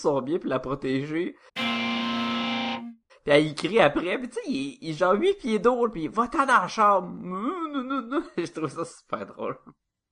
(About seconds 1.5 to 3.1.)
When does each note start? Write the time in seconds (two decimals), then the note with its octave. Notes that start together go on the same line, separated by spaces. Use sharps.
1.57 A#2 A#3 C4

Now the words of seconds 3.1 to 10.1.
Puis elle y crie après. Puis tu sais, il, il genre huit pieds d'eau puis va-t'en dans la chambre. Non, non, non, non. Je trouve ça super drôle.